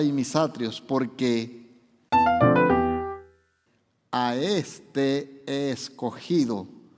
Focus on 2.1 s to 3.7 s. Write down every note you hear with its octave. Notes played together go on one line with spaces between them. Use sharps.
E2 A5
F5
D3 F3 A3 C4 D5
B4
E2 G4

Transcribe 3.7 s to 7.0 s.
a éste he escogido